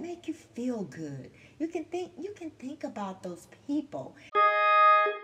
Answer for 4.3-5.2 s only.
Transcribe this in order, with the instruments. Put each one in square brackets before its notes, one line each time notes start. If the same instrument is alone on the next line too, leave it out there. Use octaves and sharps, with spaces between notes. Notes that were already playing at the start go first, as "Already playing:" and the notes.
[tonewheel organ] G#4 [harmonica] D#5 D#6